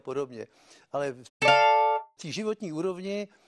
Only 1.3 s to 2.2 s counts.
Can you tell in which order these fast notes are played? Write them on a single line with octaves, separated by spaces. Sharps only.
A4 D5 F5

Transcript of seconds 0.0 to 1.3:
a podobně. Ale v